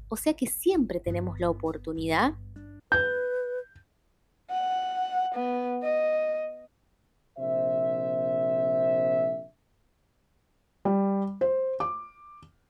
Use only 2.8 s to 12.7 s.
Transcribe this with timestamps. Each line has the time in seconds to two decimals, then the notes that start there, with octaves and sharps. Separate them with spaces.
2.92 B4 G6
4.51 F#5
5.35 B3
5.83 D#5
7.38 A#1 C3 C5 E5
10.85 G3
11.41 C5
11.80 D6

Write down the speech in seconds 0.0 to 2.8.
O sea que siempre tenemos la oportunidad